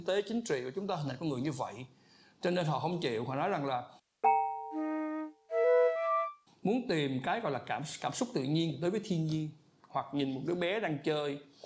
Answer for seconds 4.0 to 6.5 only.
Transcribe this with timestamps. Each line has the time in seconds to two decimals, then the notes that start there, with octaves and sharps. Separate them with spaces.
4.24 A4 G5 A#5
4.73 D#4
5.51 A#4 E5
5.64 B4
5.96 D6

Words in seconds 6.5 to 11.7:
muốn tìm cái gọi là cảm cảm xúc tự nhiên tới với thiên nhiên hoặc nhìn một đứa bé đang chơi